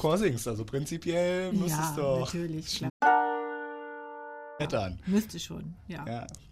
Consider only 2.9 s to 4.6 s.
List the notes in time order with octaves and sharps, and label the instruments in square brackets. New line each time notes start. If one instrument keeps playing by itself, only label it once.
[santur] D4 A#4 [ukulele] F#5 A5